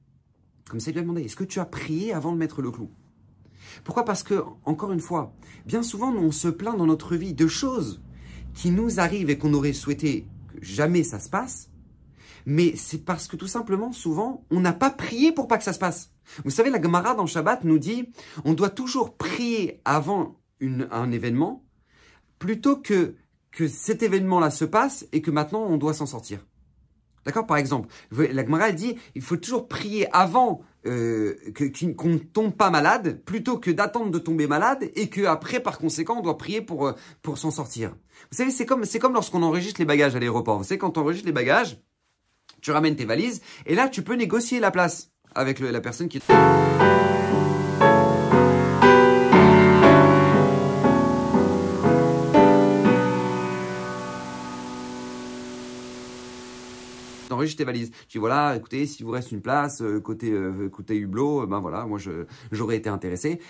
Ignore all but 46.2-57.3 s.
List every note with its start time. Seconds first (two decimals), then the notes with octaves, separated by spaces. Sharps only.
46.29 F#2 C#3 E3 F#4 A4
46.79 G2 F#3 A3 G4 B4
47.30 G2 D3 F#3
47.80 F#2 C#3 E3 A3 A4 C#5
48.31 F#2 C#3 F#3 B3
48.81 B2 F#3 B3 G4 B4
49.32 F#2 D3 F#3 A3
49.82 G2 D3 F#3 C#4 E4
50.32 C#3 G3 B3
50.83 E2 B2 A3 C#4
51.34 F#2 E3 G3 B3
51.83 C#3 E3 B3
52.34 C#3 G3 B3 D4
52.85 B2 F#3 B3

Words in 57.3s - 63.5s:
t'enregistre tes valises. Tu dis voilà, écoutez, si vous reste une place euh, côté euh, côté hublot, ben voilà, moi j'aurais été intéressé.